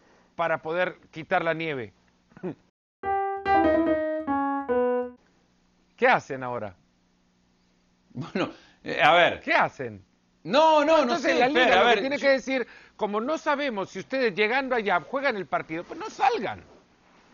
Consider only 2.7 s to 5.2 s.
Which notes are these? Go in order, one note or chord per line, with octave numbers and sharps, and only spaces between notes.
G4
G4
E4
D#4
E4
D#4
C#4
B3